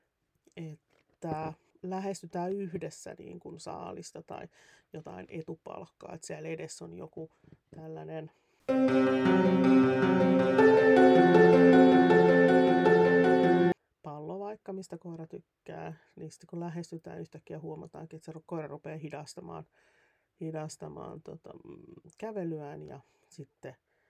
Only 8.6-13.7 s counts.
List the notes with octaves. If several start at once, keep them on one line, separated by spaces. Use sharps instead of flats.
C4
C3
C3
F#3
C4
C3
C3
F#3
C4
C3
A4
C4
F#4
F3
A4
C4
F#4
F3
A4
C4
F#4
F3
A4
C4
F#4
F3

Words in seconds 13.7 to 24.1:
pallo vaikka, mistä koira tykkää, niin sitten kun lähestytään yhtäkkiä huomataankin, että se koira rupeaa hidastamaan, hidastamaan tota, mm, kävelyään ja sitten